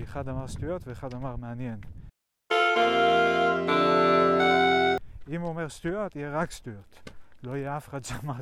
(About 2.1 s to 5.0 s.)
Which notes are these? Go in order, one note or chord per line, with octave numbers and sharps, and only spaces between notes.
F4 A4
F2 C3 A#3 F4 E5
D3 D4
F#5